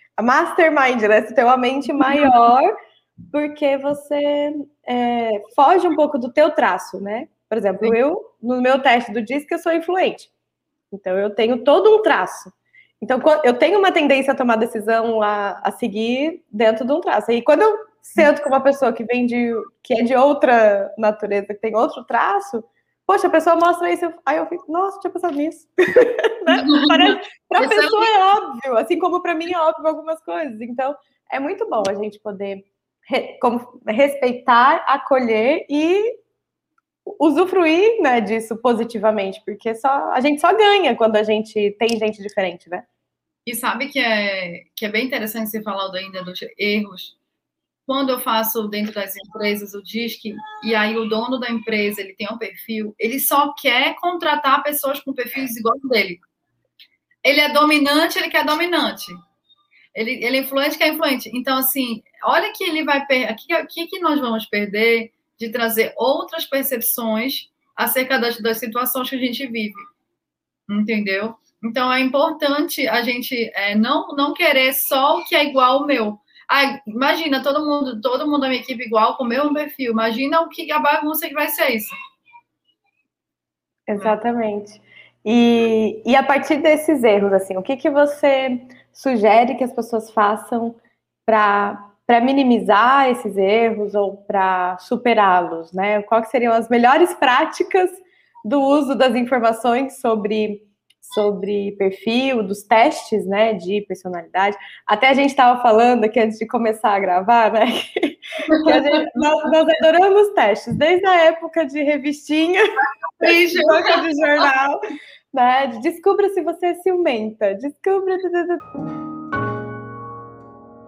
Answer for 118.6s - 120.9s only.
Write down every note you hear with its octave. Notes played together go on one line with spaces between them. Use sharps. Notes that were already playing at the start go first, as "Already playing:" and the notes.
Already playing: D#6
D#3 A#3 C#4
A#2 G#3 C#4 C#6 F#6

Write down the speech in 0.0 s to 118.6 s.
a mastermind, né? Você tem uma mente maior porque você é, foge um pouco do teu traço, né? Por exemplo, Sim. eu, no meu teste do DISC, eu sou influente. Então, eu tenho todo um traço. Então, eu tenho uma tendência a tomar decisão a, a seguir dentro de um traço. E quando eu sento com uma pessoa que vem de, que é de outra natureza, que tem outro traço, poxa, a pessoa mostra isso, aí eu fico, nossa, tinha pensado nisso. né? Para a pessoa é óbvio, assim como para mim é óbvio algumas coisas. Então, é muito bom a gente poder como, respeitar, acolher e usufruir né, disso positivamente, porque só a gente só ganha quando a gente tem gente diferente, né? E sabe que é, que é bem interessante você falar ainda dos erros. Quando eu faço dentro das empresas o DISC, e aí o dono da empresa ele tem um perfil, ele só quer contratar pessoas com perfis igual dele. Ele é dominante, ele quer dominante. Ele, ele é influente, quer influente. Então, assim, olha que ele vai perder. O que, que nós vamos perder de trazer outras percepções acerca das, das situações que a gente vive? Entendeu? Então é importante a gente é, não, não querer só o que é igual ao meu. Ah, imagina todo mundo, todo mundo da minha equipe igual com o meu perfil. Imagina o que a bagunça que vai ser isso. Exatamente. E, e a partir desses erros, assim, o que, que você sugere que as pessoas façam para para minimizar esses erros ou para superá-los, né? Quais seriam as melhores práticas do uso das informações sobre sobre perfil, dos testes, né, de personalidade. Até a gente estava falando aqui antes de começar a gravar, né, que gente, nós, nós, adoramos testes, desde a época de revistinha, de banca de jornal, né, de descubra se você é ciumenta, descubra...